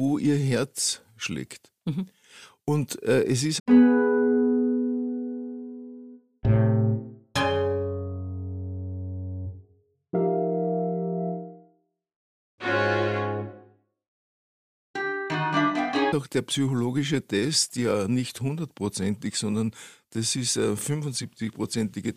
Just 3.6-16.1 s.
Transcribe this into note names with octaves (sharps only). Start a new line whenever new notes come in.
B3 G#4 B4
A2 C3
F#2 C#3 G#5 C6
F3 D#4 G4 A#4 E5 F5
G#2 C#4 F4 F#4
G4
D#3 D#4 F#4
G3 D4 D#5 E5
B3 E5 F5 G5
C#4 D#4 G#4 B4 C#5 G#5